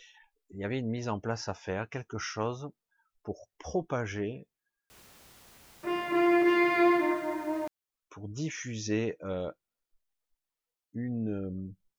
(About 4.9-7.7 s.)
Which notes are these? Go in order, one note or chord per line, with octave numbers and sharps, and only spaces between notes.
F4
F4
F4
D#4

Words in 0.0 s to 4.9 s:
Il y avait une mise en place à faire, quelque chose pour propager,